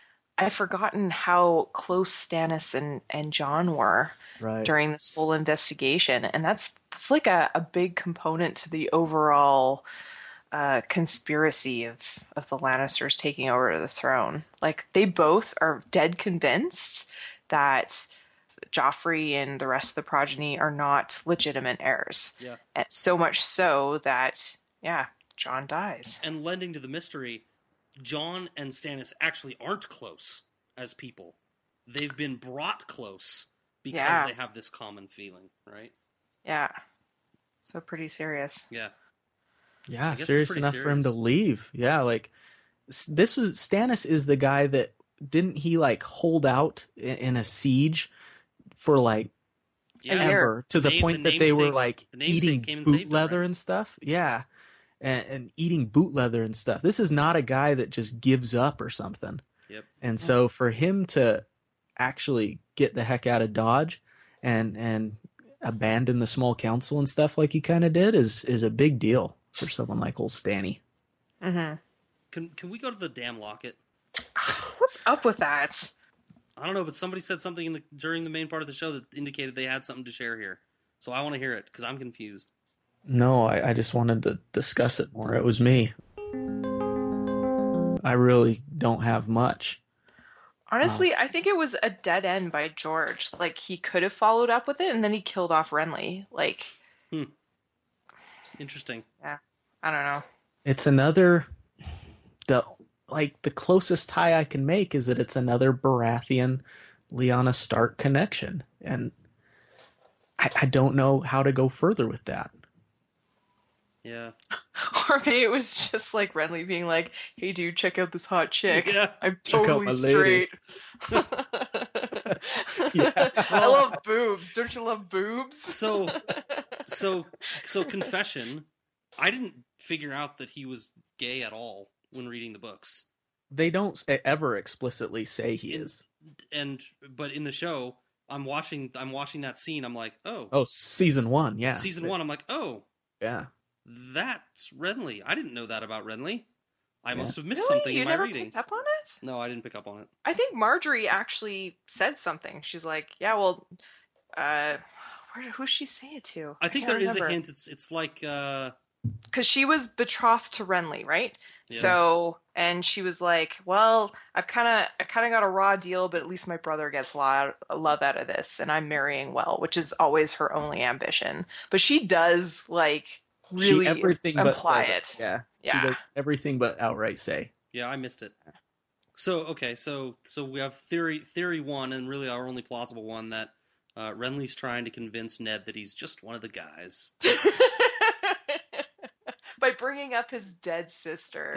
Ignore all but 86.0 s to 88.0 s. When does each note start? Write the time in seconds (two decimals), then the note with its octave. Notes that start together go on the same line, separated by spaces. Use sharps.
86.18 G#4
86.33 C4
86.48 G#3
86.64 C5
86.81 G#4
86.96 C4
87.12 G#3
87.27 C5
87.43 C4
87.58 G#3
87.74 F3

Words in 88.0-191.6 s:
I really don't have much. Honestly, I think it was a dead end by George. Like he could have followed up with it, and then he killed off Renly. Like Interesting. Yeah, I don't know. It's another the like the closest tie I can make is that it's another Baratheon Lyanna Stark connection. And I, I don't know how to go further with that. Yeah. Or maybe it was just like Renly being like, "Hey, dude, check out this hot chick. Yeah. I'm totally straight." Yeah. I love boobs. Don't you love boobs? So so so confession. I didn't figure out that he was gay at all when reading the books. They don't ever explicitly say he In- is. And but in the show, I'm watching I'm watching that scene. I'm like, oh, Oh, season one, yeah. season one. I'm like, oh, Yeah. that's Renly. I didn't know that about Renly. I Yeah. must have missed really? something you in my never reading. picked up on it? No, I didn't pick up on it. I think Margaery actually said something. She's like, "Yeah, well, uh, where who's she say it to?" I think there is a hint. It's it's like uh, because she was betrothed to Renly, right? Yeah. So, and she was like, "Well, I've kind of, I kind of got a raw deal, but at least my brother gets a lot love out of this, and I'm marrying well, which is always her only ambition. But she does like really she everything but imply says it. Yeah. Yeah. She does everything but outright say. yeah, I missed it. So okay, so so we have theory theory one, and really our only plausible one that uh, Renly's trying to convince Ned that he's just one of the guys. By bringing up his dead sister.